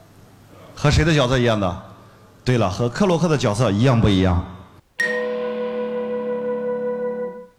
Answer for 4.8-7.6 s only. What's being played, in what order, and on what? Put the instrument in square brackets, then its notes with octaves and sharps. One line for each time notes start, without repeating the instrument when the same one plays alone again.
[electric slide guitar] F#3 A3 D#5 [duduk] B4 [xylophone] A#6